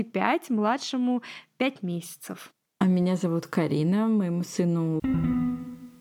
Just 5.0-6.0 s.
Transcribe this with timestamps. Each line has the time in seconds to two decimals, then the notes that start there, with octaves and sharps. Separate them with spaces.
5.04 C4
5.14 E3
5.24 B3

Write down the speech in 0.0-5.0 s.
пять, младшему пять месяцев. А меня зовут Карина, моему сыну